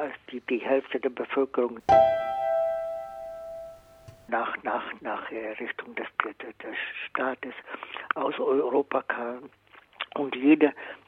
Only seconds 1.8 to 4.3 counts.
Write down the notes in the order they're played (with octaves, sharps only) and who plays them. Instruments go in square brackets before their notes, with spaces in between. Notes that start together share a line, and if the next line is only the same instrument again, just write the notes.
[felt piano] E5 G5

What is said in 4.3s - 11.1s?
nach, nach, nach Richtung des, des Staates aus Europa kam und jeder